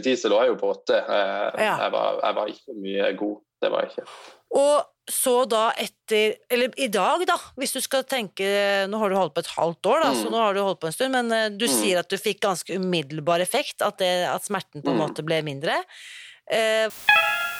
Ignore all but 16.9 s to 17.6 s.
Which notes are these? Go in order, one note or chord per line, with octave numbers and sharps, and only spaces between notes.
G#5
E5
F5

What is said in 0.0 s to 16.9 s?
til 10, så lå jeg jo på 8. Jeg, ja. jeg, var, jeg var ikke mye god, det var jeg ikke. Og så da etter Eller i dag, da, hvis du skal tenke Nå har du holdt på et halvt år, da, mm. så nå har du holdt på en stund, men eh, du mm. sier at du fikk ganske umiddelbar effekt, at, det, at smerten på en mm. måte ble mindre. Eh,